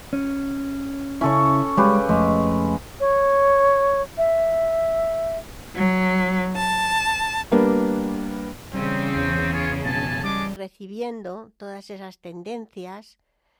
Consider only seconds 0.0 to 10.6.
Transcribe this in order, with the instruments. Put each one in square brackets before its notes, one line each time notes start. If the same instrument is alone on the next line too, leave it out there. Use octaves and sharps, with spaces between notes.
[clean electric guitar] C#4
[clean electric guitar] C#3 E4 [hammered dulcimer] C#4 A4 C#5
[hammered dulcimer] C#3 G4 B4 [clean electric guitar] G3 G#3
[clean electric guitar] F2 A3 [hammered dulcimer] G#3
[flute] C#5
E5
[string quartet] F#3
A5
[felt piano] G3 A#3 B3 D4
[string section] C#3 E3 [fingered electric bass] G3 [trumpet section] C4
[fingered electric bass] E2
[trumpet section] F4 G#4 C#5
[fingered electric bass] F2 B2 [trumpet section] G#5 A5
[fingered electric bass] G3 [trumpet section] G#3 A5 D6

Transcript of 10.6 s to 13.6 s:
recibiendo todas esas tendencias